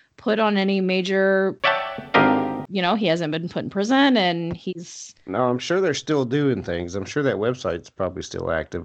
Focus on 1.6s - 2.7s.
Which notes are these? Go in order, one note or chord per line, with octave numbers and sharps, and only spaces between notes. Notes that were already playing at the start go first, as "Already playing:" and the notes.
C#5 D5 E5 F#5 G5 A5
G#1 D3 G4 A#4 D#5 F5